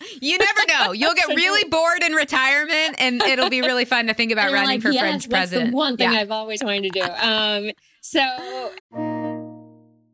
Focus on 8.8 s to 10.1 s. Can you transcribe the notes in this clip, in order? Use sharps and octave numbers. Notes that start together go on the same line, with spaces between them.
A#2 A#3 D#4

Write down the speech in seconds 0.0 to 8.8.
you never know. You'll get really bored in retirement and it'll be really fun to think about running like, for yes, French president. one thing yeah. I've always wanted to do. Um, so